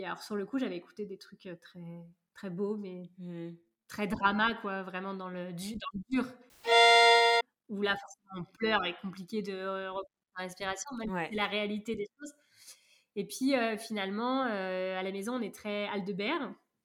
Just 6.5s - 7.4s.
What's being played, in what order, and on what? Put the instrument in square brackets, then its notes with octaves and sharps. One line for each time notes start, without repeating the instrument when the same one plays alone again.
[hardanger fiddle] A#4 F5